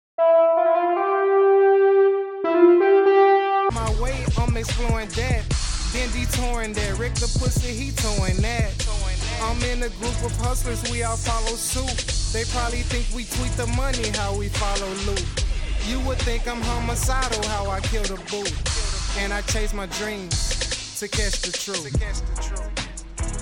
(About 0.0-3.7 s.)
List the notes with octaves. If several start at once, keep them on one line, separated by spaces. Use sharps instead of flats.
E4
F4
E4
F4
F4
G4
E4
F4
G4
G4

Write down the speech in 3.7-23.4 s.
my way, I'm exploring that. Then detouring that. Rick the pussy, he towing that. I'm in a group of hustlers, we all follow suit. They probably think we tweet the money, how we follow loot. You would think I'm homicidal, how I kill the boot. And I chase my dreams to catch the truth.